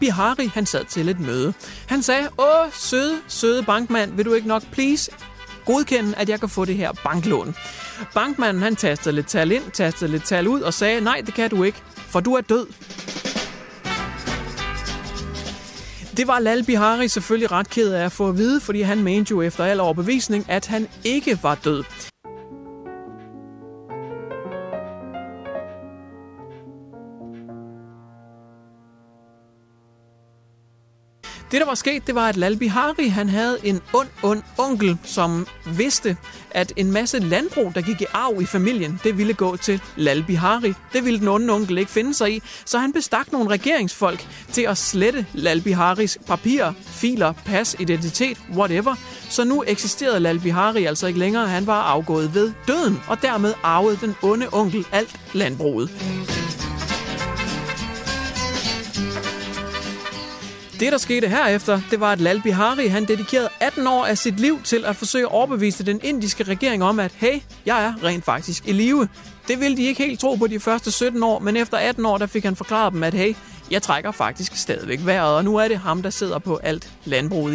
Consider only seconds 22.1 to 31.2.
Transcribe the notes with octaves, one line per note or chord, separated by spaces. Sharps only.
C2 A4
C#4
A4
A3
F#4
A2 F#4
C#4
A3
C3 A4
A#4
A3
C5
F#3
C#5
F#2 D#5
C4
F5
A3
C#5
F#2 D#5
C#4
A3
C3 A4
C#4
A#3
A#2
A#2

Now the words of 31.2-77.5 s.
Det, der var sket, det var, at Lal Bihari, han havde en ond, ond onkel, som vidste, at en masse landbrug, der gik i arv i familien, det ville gå til Lal Bihari. Det ville den onde onkel ikke finde sig i, så han bestak nogle regeringsfolk til at slette Lal Biharis papirer, filer, pas, identitet, whatever. Så nu eksisterede Lal Bihari altså ikke længere, han var afgået ved døden, og dermed arvede den onde onkel alt landbruget. Det, der skete herefter, det var, at Lal Bihari han dedikerede 18 år af sit liv til at forsøge at overbevise den indiske regering om, at hey, jeg er rent faktisk i live. Det ville de ikke helt tro på de første 17 år, men efter 18 år, der fik han forklaret dem, at hey, jeg trækker faktisk stadigvæk vejret, og nu er det ham, der sidder på alt landbruget